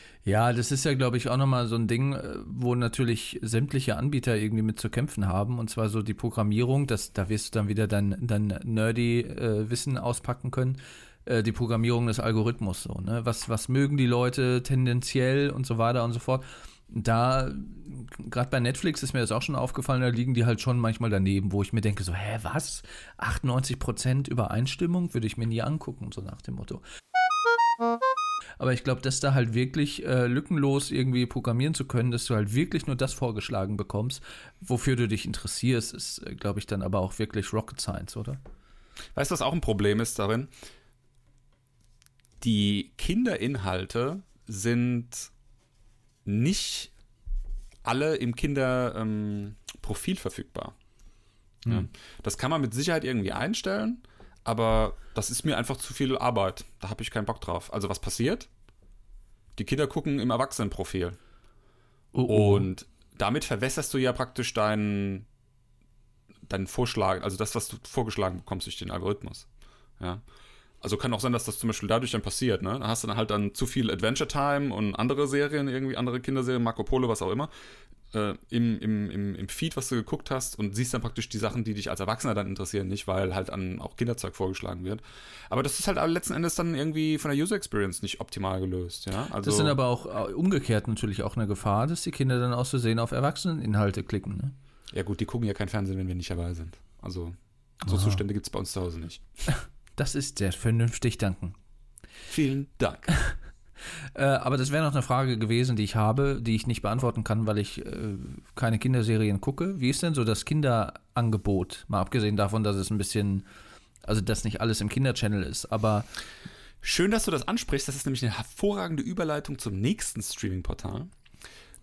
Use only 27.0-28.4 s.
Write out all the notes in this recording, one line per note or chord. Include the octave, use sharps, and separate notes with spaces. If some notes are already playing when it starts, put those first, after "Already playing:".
F#5
D#6
A#4
A#5
A#3
C5
D#6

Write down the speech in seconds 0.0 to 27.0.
Ja, das ist ja, glaube ich, auch nochmal so ein Ding, äh, wo natürlich sämtliche Anbieter irgendwie mit zu kämpfen haben. Und zwar so die Programmierung, das, da wirst du dann wieder dein, dein nerdy äh, Wissen auspacken können. Äh, die Programmierung des Algorithmus so, ne? Was, was mögen die Leute tendenziell und so weiter und so fort da, gerade bei Netflix ist mir das auch schon aufgefallen, da liegen die halt schon manchmal daneben, wo ich mir denke, so, hä, was? 98% Übereinstimmung würde ich mir nie angucken, so nach dem Motto.